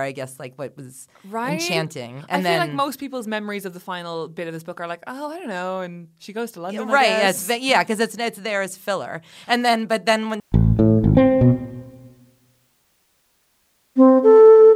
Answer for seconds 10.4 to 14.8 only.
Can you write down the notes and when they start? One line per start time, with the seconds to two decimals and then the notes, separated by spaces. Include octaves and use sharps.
10.54 A1
10.79 A2
11.04 G#1
11.17 C4
11.41 B2
13.97 C4
14.23 A4